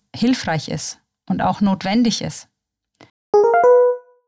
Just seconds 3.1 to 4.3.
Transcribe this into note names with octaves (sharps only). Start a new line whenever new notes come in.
G#4
A#4
F5
B4